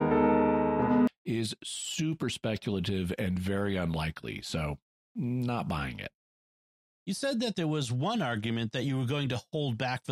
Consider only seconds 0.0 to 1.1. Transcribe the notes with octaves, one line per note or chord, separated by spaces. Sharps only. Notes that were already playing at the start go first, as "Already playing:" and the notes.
Already playing: D#2 D#3 G#3 B3 A#4
A4
B2 G#3 B3